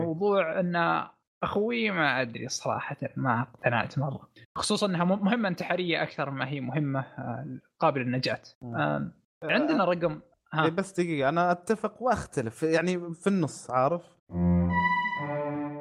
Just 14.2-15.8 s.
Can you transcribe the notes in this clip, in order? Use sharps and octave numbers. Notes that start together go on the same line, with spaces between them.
F2
B5
D3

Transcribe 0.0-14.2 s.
موضوع أن أخوي ما أدري صراحة ما اقتنعت مرة. خصوصا إنها مهمة انتحارية أكثر ما هي مهمة آه، قابلة للنجاة. آه، عندنا رقم ها. إيه بس دقيقة أنا أتفق وأختلف. يعني في النص عارف؟